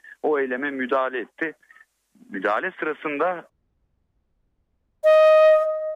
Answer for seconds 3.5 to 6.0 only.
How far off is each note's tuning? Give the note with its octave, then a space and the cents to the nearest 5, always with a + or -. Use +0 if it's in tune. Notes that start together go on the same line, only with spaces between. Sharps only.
D#5 +5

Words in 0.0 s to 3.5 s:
o eyleme müdahale etti. Müdahale sırasında